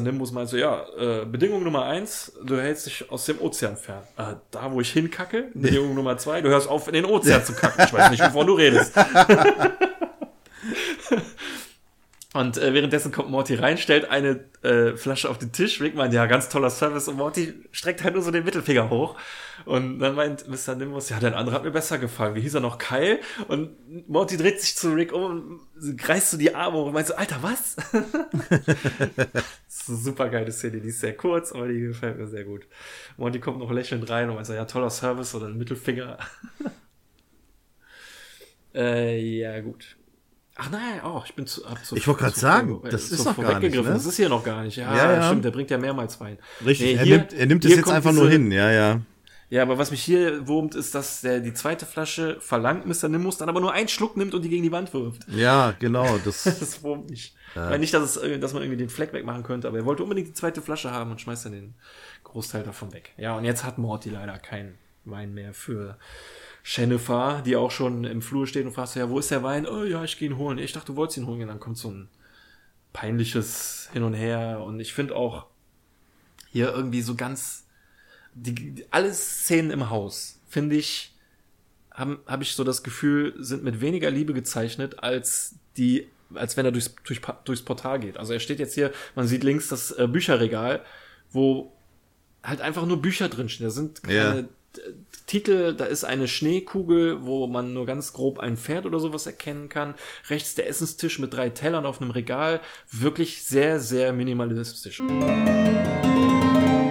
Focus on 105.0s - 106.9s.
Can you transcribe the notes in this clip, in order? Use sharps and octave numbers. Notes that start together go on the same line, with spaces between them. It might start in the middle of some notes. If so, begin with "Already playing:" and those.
Already playing: C4
D3
D5
A3 D#5
F2 D#5
A#3 C5
D3 C5
C4 C5
A#4
A#2
C5
C4 A#4
D#5
D3
G5